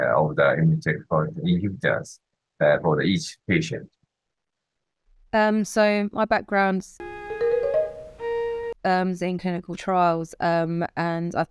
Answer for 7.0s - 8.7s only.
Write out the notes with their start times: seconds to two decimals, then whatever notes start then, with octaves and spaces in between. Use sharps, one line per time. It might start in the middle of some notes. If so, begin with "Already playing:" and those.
Already playing: F4 G#4
7.30 A4
7.41 A#4
7.51 B4
7.63 C#5
7.74 D#5
8.20 A#4